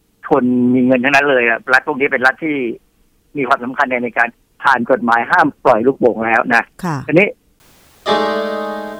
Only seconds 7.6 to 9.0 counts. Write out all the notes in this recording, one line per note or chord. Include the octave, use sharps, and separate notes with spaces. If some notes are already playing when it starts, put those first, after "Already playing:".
G#3 A3 D#4 G#4 D5 D#5